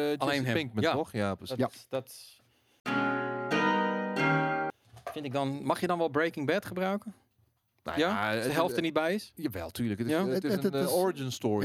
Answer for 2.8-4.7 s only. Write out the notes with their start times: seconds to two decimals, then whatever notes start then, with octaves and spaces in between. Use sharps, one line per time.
2.86 B2 G#3 C#4
3.51 G3 B3 D#4 A#4 D#5
4.16 D#3 A#3 C#4 G4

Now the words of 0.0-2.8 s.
Alleen. Pinkman, Ja. toch? Ja, precies. dat, dat